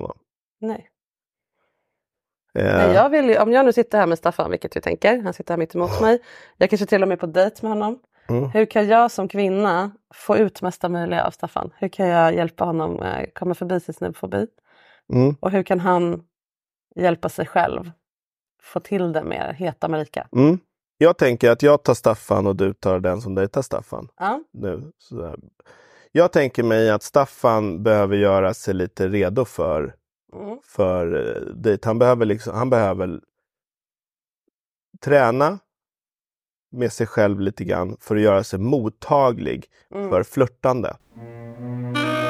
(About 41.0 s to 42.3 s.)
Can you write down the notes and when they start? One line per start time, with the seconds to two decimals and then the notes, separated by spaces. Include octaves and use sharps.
41.14 A#2
41.59 B2
41.95 D4
42.04 D#4